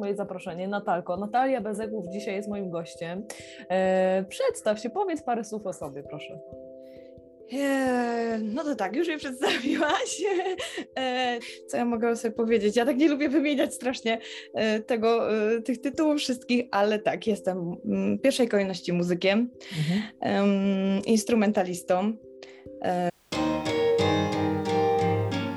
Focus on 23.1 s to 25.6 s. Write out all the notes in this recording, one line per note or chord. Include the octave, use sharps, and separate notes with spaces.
D#2 D#3 C5 D#5
D#2 D#3 A#4 C#5
G2 D#3 G#4 C5
G2 D#3
G#2 F3 G4 A#4
G#2 F3
F3 A#3 C#4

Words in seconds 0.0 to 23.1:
moje zaproszenie. Natalko, Natalia Bezegłów dzisiaj jest moim gościem. E, przedstaw się, powiedz parę słów o sobie, proszę. Eee, no to tak, już je przedstawiłaś. Eee, co ja mogę sobie powiedzieć? Ja tak nie lubię wymieniać strasznie e, tego, e, tych tytułów wszystkich, ale tak, jestem w pierwszej kolejności muzykiem, mhm. instrumentalistą,